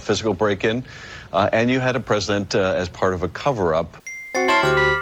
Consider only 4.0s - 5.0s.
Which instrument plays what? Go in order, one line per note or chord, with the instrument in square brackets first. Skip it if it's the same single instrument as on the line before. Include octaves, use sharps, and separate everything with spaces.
[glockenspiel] C7
[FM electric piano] C4 F#4 [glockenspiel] A6 C7 C#7
[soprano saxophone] E4 [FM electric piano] C#5 A5 [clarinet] C6 [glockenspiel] F6 E7 F#7
[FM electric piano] D2 G4 C5 [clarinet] F#4 [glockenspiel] D6 F6 F#7
[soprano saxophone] B5